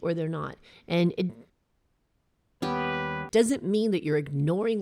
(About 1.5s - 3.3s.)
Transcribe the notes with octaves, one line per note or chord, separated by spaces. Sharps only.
D#2 G3 B3 C#4 G4 B4